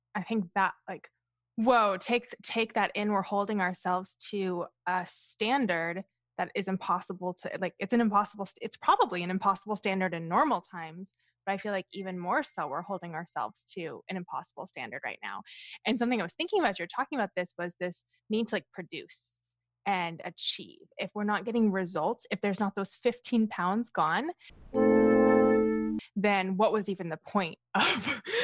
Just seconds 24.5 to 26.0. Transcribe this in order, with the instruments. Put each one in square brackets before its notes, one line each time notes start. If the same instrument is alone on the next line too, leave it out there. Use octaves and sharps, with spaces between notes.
[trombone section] A#2 C4 [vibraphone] A3 D#4 [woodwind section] A4